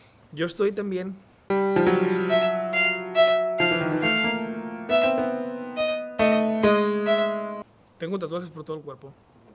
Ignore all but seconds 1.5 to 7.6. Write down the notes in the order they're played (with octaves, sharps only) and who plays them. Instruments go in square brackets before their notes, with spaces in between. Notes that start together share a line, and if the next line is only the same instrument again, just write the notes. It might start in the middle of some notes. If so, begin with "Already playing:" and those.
Already playing: [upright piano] G3
F3
F#3
[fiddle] E5
F5
E5
[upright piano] F3 [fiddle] F5
[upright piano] E3
D#3
E3
[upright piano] A3 [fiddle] F5
[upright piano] A#3
[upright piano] B3 [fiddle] E5
[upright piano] C4
B3
[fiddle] D#5
[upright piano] A3 [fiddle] D#5
[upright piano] G#3 [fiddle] D#5
[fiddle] E5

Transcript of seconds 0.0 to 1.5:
yo estoy también,